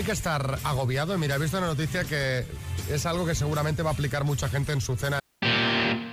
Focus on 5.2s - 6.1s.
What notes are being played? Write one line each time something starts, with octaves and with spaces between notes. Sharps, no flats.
A#2 G4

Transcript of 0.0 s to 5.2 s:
hay que estar agobiado. Mira, he visto una noticia que es algo que seguramente va a aplicar mucha gente en su cena